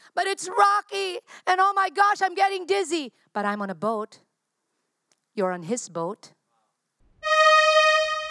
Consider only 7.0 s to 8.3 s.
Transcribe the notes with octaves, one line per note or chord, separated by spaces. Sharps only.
D#5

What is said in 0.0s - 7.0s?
But it's rocky. And oh my gosh, I'm getting dizzy. But I'm on a boat. You're on his boat.